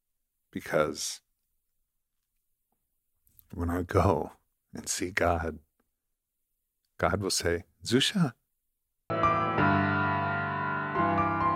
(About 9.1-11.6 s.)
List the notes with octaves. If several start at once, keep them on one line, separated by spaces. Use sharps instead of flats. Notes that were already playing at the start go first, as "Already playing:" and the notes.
Already playing: A2 E3 E6
D6
G2 D3
G2 E3 C6
D6
C6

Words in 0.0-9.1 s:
because when I go and see God, God will say, Zusha,